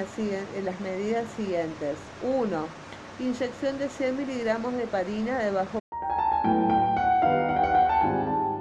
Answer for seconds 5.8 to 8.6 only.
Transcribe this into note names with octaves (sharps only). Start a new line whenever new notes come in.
A#5
G5
G#5
A5
G#5
A2 F#3 B3 G5
G5
F#5
D#3 G3 B3 D#4 F5
F#5
G5
F#5
G5
A5
G#2 D#3 G3 C4 F4 G#5
A5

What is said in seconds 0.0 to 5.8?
las, medidas siguientes. 1. Inyección de 100 miligramos de heparina de bajo